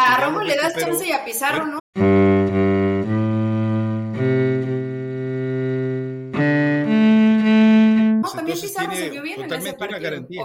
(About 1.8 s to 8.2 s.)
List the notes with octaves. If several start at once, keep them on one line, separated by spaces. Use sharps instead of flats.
G2
G2
A2
C3
C3
D3
A3
A3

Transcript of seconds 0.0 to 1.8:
A Romo le das chance y a Pizarro, ¿no?